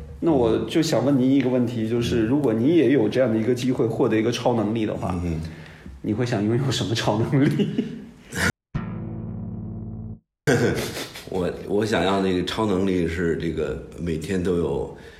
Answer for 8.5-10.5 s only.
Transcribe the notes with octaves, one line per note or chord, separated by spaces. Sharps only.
F#1 A2 E3 F#3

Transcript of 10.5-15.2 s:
我我想要那个超能力是这个每天都有